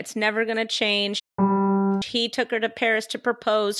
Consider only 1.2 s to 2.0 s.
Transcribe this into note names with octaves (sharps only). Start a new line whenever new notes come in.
G3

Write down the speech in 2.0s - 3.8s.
He took her to Paris to propose.